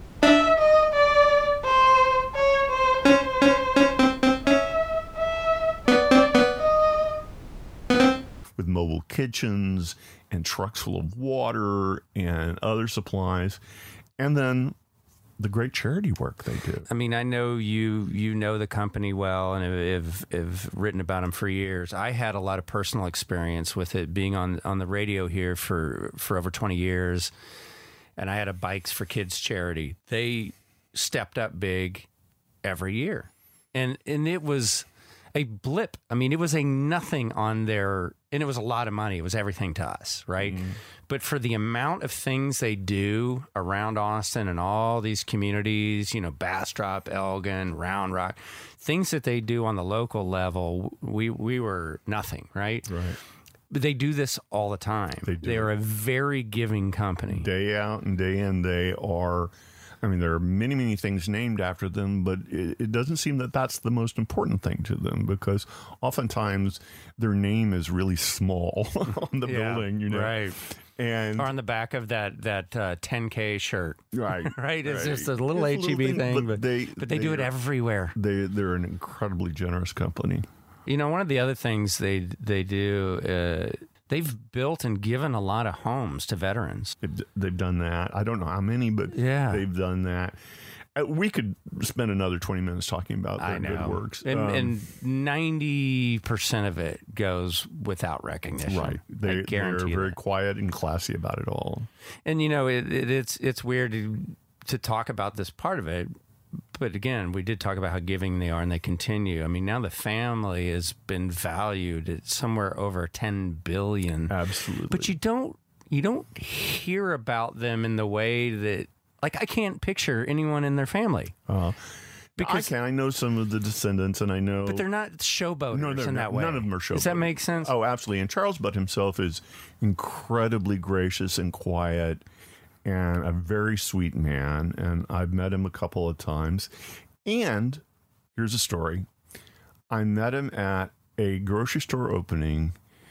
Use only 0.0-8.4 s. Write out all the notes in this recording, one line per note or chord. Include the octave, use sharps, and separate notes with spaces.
D4 E5
D#5
D5
C5
C#5
C5
C#4 C5
C#4
C#4
C4
C4
C#4 E5
E5
B3 D5
C4
B3
D#5
B3
C4